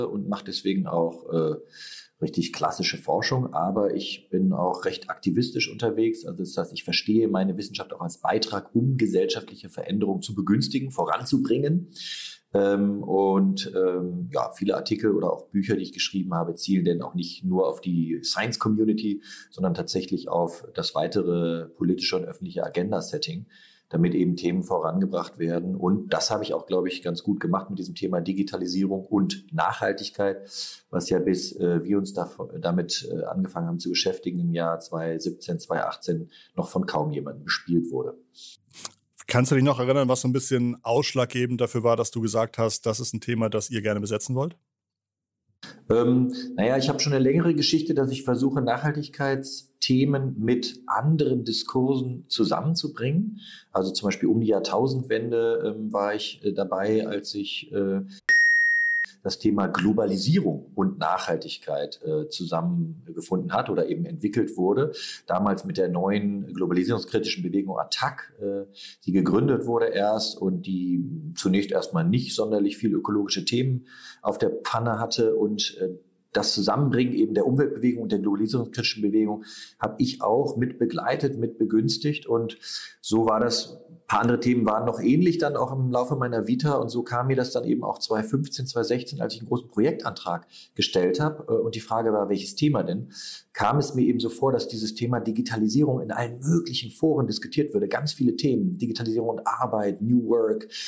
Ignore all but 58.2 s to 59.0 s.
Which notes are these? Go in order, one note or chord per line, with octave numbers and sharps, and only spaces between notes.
A#6